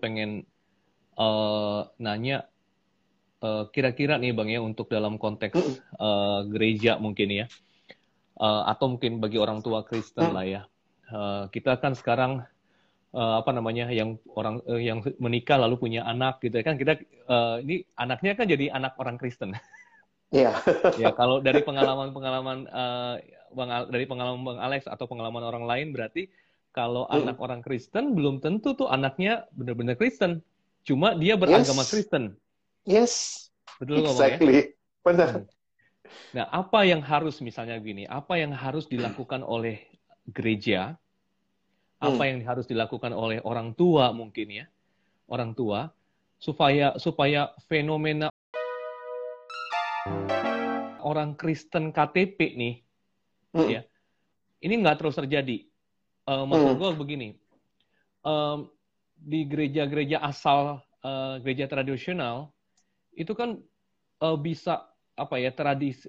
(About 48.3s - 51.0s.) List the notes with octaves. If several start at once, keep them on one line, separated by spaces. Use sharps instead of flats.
B4 D#5
E6 F6
F5 A5 A#5 D6 D#6
G2 E3
F4 C#5 D5 E5 G5
A#3 C#4 E5 G5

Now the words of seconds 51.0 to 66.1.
orang Kristen KTP nih hmm. ya. Ini nggak terus terjadi. Uh, maksud hmm. gue begini. Um, di gereja-gereja asal uh, gereja tradisional itu kan uh, bisa apa ya tradisi